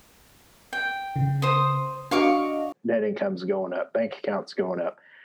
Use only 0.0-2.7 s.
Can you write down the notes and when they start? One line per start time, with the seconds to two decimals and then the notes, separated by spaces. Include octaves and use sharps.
0.73 G5
1.16 C#3
1.42 C5 D#6
2.11 D4 F#4 D#5 F5 C#6 D6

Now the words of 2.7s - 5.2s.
Net income's going up, bank accounts going up.